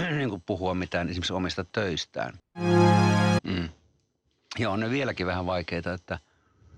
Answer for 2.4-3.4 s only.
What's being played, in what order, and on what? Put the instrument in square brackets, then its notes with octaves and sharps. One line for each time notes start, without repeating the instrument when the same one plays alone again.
[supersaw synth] G#2 F3 G#5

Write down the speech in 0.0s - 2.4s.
niin kuin puhua mitään esimerkiksi omista töistään.